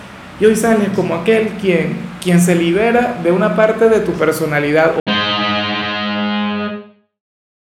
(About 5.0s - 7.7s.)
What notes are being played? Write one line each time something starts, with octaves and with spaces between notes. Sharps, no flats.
G#3 C5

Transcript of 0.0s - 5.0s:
Y hoy sales como aquel quien, quien se libera de una parte de tu personalidad